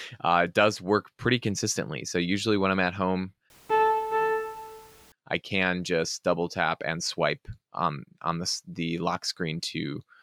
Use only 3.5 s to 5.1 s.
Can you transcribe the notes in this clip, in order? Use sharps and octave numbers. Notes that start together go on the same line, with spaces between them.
A4
A4